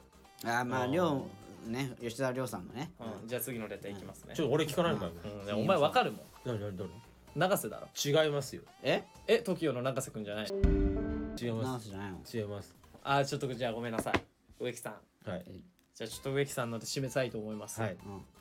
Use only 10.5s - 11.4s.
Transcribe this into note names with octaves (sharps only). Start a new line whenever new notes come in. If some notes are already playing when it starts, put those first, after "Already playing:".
Already playing: G3
D4
A3